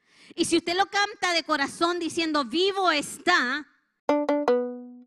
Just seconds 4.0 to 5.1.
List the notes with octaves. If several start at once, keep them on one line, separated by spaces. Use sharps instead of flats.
D4
D4
B3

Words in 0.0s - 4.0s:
Y si usted lo canta de corazón diciendo, vivo está,